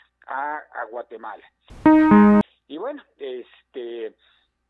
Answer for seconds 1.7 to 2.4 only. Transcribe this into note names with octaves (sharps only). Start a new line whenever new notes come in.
D#4
G#3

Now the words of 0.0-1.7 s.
a, a Guatemala.